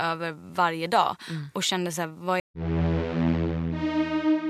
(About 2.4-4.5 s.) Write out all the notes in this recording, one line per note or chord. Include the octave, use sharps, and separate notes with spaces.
E2
D#4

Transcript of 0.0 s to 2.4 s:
över varje dag. Och kände så här, vad